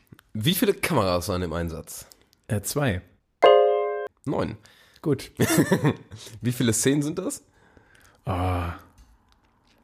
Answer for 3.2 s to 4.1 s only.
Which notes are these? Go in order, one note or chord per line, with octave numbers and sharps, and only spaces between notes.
G#4 C5 D5 F5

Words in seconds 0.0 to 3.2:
Wie viele Kameras waren im Einsatz? Äh, zwei.